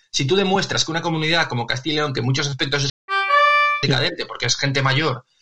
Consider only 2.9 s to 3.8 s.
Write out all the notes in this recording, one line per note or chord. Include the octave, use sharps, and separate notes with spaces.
G4
D5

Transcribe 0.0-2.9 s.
Si tú demuestras que una comunidad como Castilla y León, que en muchos aspectos es